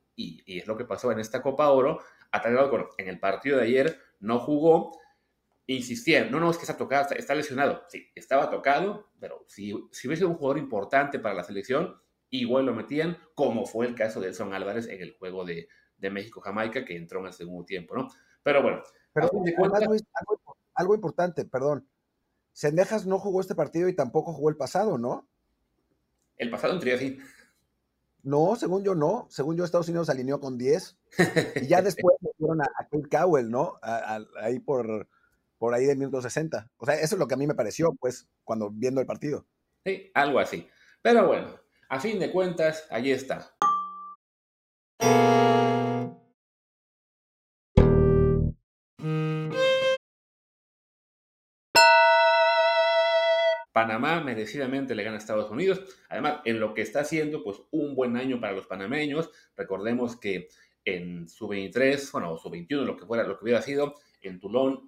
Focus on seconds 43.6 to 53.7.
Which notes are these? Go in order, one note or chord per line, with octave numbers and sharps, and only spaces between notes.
D6
B2 A#3 B3 G#4 A4
D#1 E2 G4
D#3
C5
E5 A#5 F#6 E7